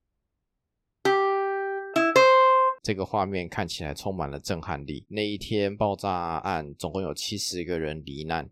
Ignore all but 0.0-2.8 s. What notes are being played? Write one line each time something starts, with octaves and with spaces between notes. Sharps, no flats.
G4
E4
C5